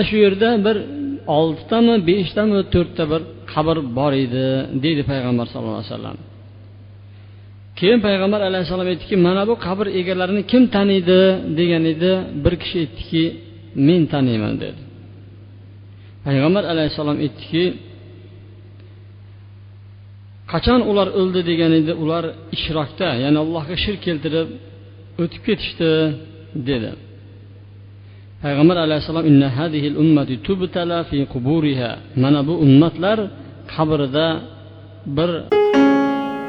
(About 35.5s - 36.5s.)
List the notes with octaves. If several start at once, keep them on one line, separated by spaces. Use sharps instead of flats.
G#4
C#4